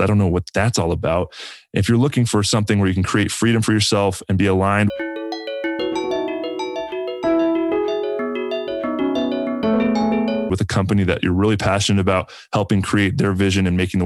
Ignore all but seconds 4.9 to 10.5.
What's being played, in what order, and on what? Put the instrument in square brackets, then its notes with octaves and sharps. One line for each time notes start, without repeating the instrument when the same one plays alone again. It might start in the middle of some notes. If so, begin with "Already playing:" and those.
Already playing: [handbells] C#5
E4
A4
F#5
C#5
E4
[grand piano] F#4 [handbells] B4
[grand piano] F#4
[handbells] A5
[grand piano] F#4
[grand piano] D#4 E4 [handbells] E5
[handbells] F#4
B4
A5
E5
F#4
B4
[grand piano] E4 [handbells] A5
[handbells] E5
F#4
[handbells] F#4 [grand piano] G#4
[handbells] E5
C#5
B3
F#4
E5
[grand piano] E4 [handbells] C#5
[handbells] B3 [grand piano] D#4
[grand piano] C#4 [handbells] F#4
[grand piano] B3 [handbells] E5
[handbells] C#5
B3
[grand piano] A3 [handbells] C#5
[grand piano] B3
[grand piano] A3 [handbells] G#4
[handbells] G#5
[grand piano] A3
[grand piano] B3 [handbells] G#4
[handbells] C#5